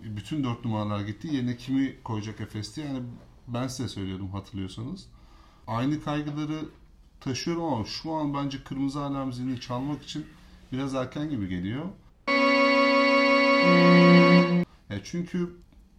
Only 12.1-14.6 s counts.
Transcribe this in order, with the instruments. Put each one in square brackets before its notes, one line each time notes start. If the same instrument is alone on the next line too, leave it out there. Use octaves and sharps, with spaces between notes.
[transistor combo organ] B3 C#4 C#5
[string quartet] F3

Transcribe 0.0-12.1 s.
bütün dört numaralar gitti. Yerine kimi koyacak Efes'te? Yani ben size söylüyordum hatırlıyorsanız. Aynı kaygıları taşıyorum ama şu an bence kırmızı alarm zilini çalmak için biraz erken gibi geliyor.